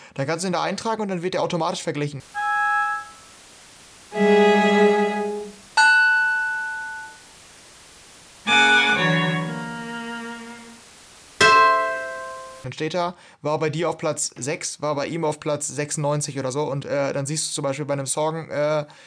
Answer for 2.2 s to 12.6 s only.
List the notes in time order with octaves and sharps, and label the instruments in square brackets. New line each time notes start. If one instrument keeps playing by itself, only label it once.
[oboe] G#5 [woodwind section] E6
[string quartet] G3 G#3 G#4 E5
[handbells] A5 F#6
[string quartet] C#3 A#3 F#5 G#5 D6
D3 E3 F#3 C#5
A#3
[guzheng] C5 E5